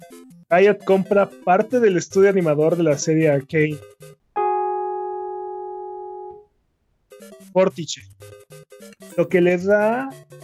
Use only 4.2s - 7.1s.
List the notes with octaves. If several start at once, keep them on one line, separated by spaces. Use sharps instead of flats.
F#4 G#4 G#5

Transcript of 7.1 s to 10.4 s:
Fortiche, lo que les da